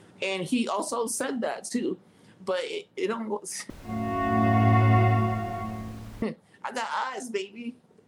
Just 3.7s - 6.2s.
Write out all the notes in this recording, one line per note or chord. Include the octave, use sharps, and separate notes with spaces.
F#2 A2 F#4 F5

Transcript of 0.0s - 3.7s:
and he also said that too. But it, it don't.